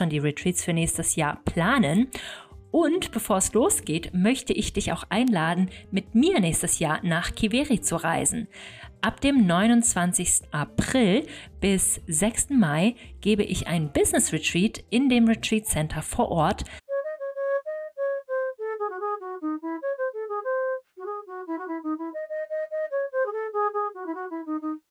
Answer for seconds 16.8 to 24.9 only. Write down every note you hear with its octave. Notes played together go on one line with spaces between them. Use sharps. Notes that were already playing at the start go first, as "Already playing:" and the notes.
C#5
D#5
C#5
C#5
D#5
C#5
C5
A4
G#4
F#4
G#4
F#4
D#4
E4
C#5
C5
A4
G#4
C5
F#4
G#4
F#4
E4
F#4
E4
D#4
E4
D#5
D#5
D#5
D#5
C#5
C5
G#4
A4
G#4
G#4
F#4
E4
F#4
E4
D#4
D#4